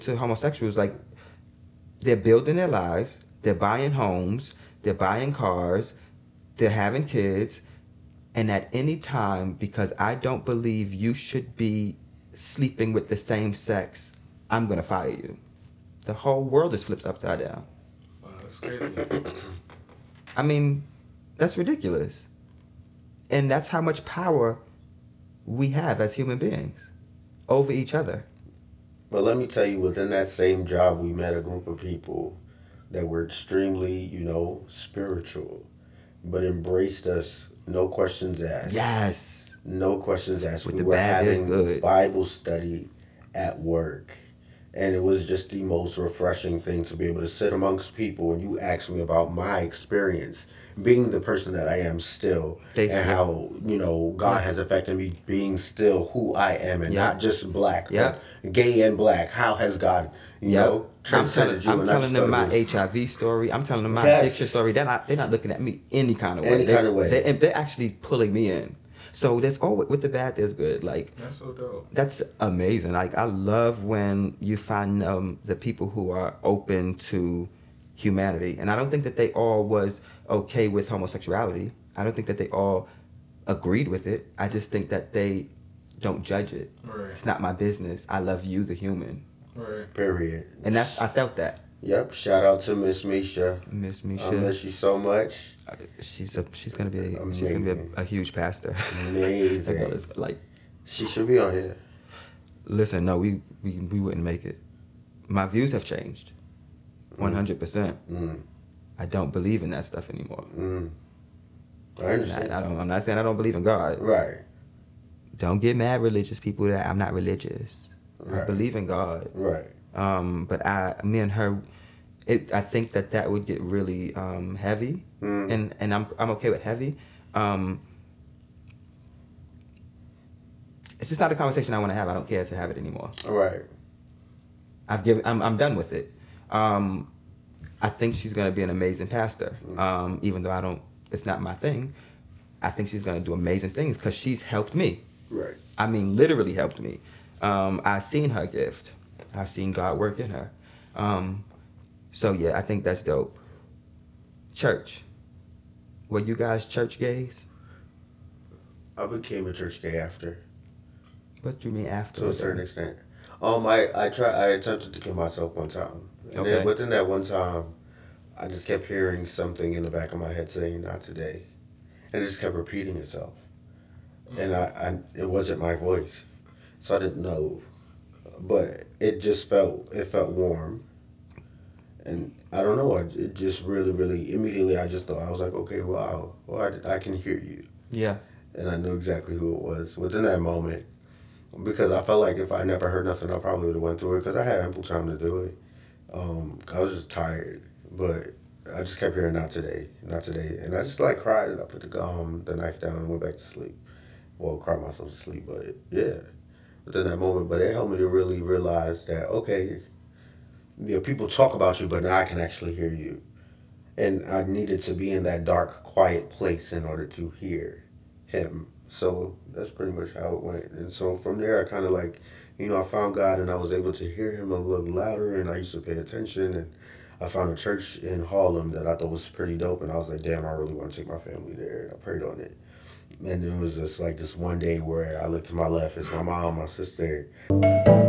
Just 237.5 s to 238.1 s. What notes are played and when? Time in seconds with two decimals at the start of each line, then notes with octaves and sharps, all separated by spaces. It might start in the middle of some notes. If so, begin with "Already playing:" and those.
Already playing: G2 D3 A3
237.63 E5
237.86 A2 E3 G3 D5